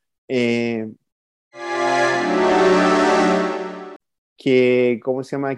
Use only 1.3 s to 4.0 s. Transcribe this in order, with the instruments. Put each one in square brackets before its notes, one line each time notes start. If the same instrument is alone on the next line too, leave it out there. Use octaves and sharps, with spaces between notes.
[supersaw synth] C3 F4 D5 G#5 B6 C7
F#3 A3 D4 D#4 G4 E5